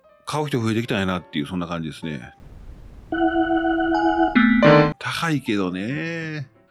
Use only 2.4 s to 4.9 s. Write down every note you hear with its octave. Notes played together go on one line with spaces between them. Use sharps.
E4 F#5
G#5
A3 B3 C4
D3 D#3 D5 C6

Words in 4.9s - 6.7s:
高いけどね。